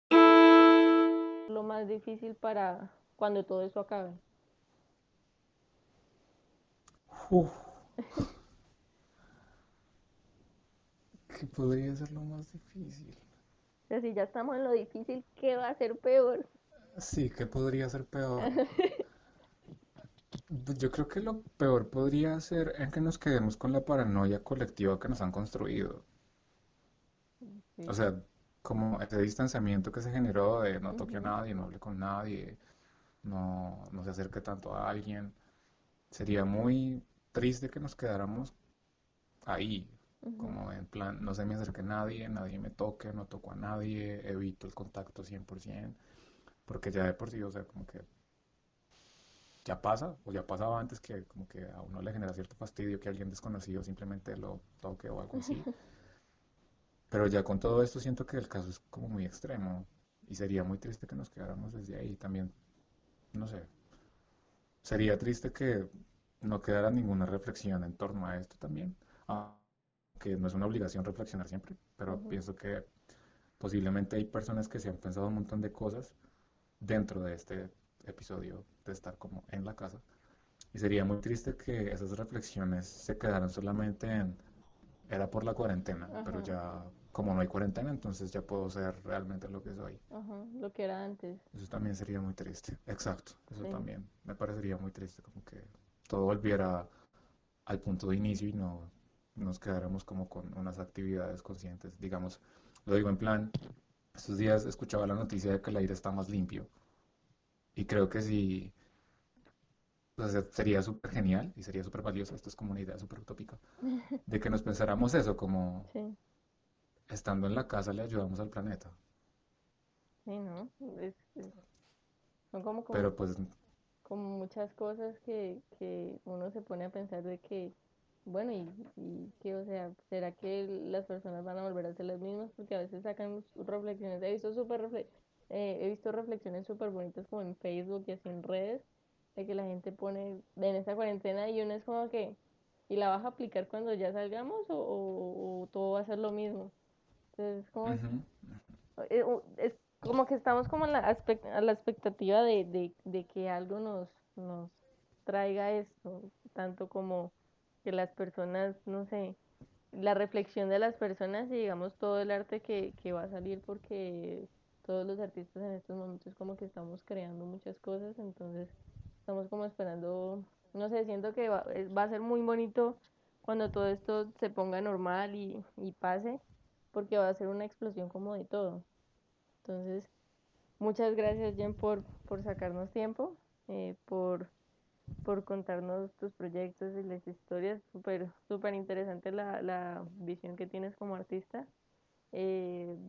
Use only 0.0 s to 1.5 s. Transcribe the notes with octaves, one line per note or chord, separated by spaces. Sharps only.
E4 A4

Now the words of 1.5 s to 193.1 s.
lo más difícil para cuando todo eso acabe? Uf, ¿qué podría ser lo más difícil? O sea, si ya estamos en lo difícil, ¿qué va a ser peor? Sí, ¿qué podría ser peor? Pues Yo creo que lo peor podría ser en que nos quedemos con la paranoia colectiva que nos han construido. O sea, como ese distanciamiento que se generó de no toque a nadie, no hable con nadie, no, no se acerque tanto a alguien. Sería muy triste que nos quedáramos ahí, como en plan, no se me acerque nadie, nadie me toque, no toco a nadie, evito el contacto 100%, porque ya de por sí, o sea, como que ya pasa, o ya pasaba antes que como que a uno le genera cierto fastidio que alguien desconocido simplemente lo toque o algo así. Pero ya con todo esto siento que el caso es como muy extremo y sería muy triste que nos quedáramos desde ahí. También, no sé, sería triste que no quedara ninguna reflexión en torno a esto también. Aunque no es una obligación reflexionar siempre, pero pienso que posiblemente hay personas que se han pensado un montón de cosas dentro de este episodio de estar como en la casa. Y sería muy triste que esas reflexiones se quedaran solamente en era por la cuarentena, pero ya como no hay cuarentena, entonces ya puedo ser realmente lo que soy. Ajá, lo que era antes. Eso también sería muy triste. Exacto, eso también me parecería muy triste, como que todo volviera al punto de inicio y no nos quedáramos como con unas actividades conscientes. Digamos, lo digo en plan, estos días escuchaba la noticia de que el aire está más limpio y creo que sí sería súper genial y sería súper valioso, esto es como una idea súper utópica, de que nos pensáramos eso, como estando en la casa le ayudamos al planeta. Sí, ¿no? son como, Pero pues, como muchas cosas que, que uno se pone a pensar de que, bueno, y, y que, o sea, ¿será que las personas van a volver a ser las mismas? Porque a veces sacan reflexiones, he visto, super eh, he visto reflexiones súper bonitas como en Facebook y así en redes, de que la gente pone en esta cuarentena y uno es como que, ¿y la vas a aplicar cuando ya salgamos o, todo va a ser lo mismo? Entonces, como, eh, es como que estamos como a la, a la expectativa de, de, que algo nos, nos traiga esto, tanto como que las personas, no sé, la reflexión de las personas y digamos todo el arte que, que va a salir porque todos los artistas en estos momentos como que estamos creando muchas cosas, entonces Estamos como esperando, no sé, siento que va, va a ser muy bonito cuando todo esto se ponga normal y, y pase, porque va a ser una explosión como de todo. Entonces, muchas gracias Jen por, por sacarnos tiempo, eh, por, por contarnos tus proyectos y las historias. Súper súper interesante la, la visión que tienes como artista. Eh,